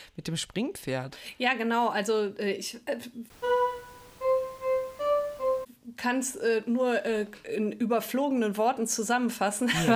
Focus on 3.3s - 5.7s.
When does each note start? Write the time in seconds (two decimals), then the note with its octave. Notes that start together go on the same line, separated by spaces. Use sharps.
3.43 B4
4.21 C5
4.60 C5
5.00 D5
5.40 C5